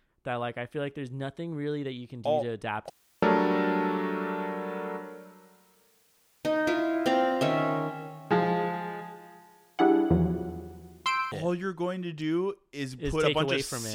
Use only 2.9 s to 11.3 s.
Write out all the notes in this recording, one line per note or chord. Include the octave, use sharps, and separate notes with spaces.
F#3 G3 A3 D4 A4 A#4
D#4
E4 F4
C4 D5 F5 A#5
D#3 C#4 E5
F3 G#3
G3 D4 E4 G#4 F#5
E2 F3 F#3
C6 E6 G6 D7